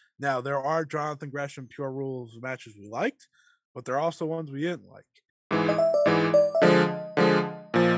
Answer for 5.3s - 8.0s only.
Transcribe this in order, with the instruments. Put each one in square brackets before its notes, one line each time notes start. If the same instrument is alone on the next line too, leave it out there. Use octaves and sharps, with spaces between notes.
[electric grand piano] G#2 E3 G#3
[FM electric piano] D#5
E5
D5
[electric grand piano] G#2 E3 G#3 [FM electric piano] D#5
[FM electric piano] D5
E5
[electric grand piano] D3 F3 G#3 [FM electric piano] D#5
[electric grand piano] D3 F3 G#3
A#2 F3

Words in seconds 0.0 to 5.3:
Now there are Jonathan Gresham pure rules matches we liked, but there are also ones we didn't like,